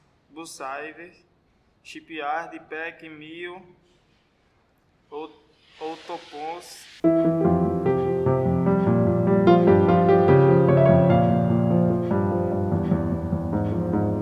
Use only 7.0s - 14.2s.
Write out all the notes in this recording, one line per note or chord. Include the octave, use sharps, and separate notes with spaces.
E3 E4
E3
G4
F2 F4
F2
C3 G4
F3
C3
F2
G3
A#2
A#2
G3
F3 F4
G2 G4
F3 F4
F3 G4
C#3 G4
F3
C#3 C#5
E5
C#5
F2
A#2 F5
A#2
A#2
F3
F3
G2
F3
G2
E2
E2
E2
E2
G#2
F3
G#2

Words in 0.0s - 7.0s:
Busaivers, Shipyard, Peck, Mil, Outopons,